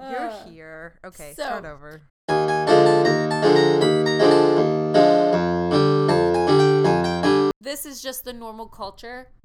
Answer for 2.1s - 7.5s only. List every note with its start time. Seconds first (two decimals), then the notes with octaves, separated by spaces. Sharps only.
2.29 D#2 G#5
2.48 G#5
2.67 D3 F3 G#3 A5
2.86 A5
3.05 D#2 A#5
3.31 A5
3.43 D3 F3 G#3
3.56 A#5
3.81 D#2 B5
4.06 A#5
4.20 D3 F3 G#3
4.31 A5
4.57 D#2
4.94 D3 F3 G#3
5.33 F2
5.71 D3 G3
6.09 F2 A5
6.34 G#5
6.47 D3 G3
6.59 G5
6.85 F2 G#5
7.04 G5
7.23 D3 G3 G#5